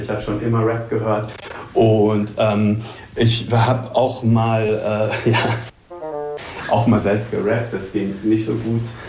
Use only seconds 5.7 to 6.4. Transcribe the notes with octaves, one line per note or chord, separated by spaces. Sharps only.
F3
D#3
D3